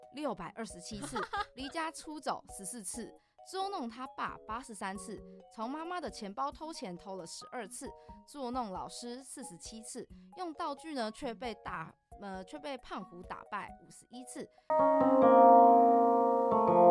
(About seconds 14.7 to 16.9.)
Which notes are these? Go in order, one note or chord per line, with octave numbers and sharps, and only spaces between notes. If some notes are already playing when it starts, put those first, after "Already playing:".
Already playing: D#4
C#4
C4
A#3
A3
F3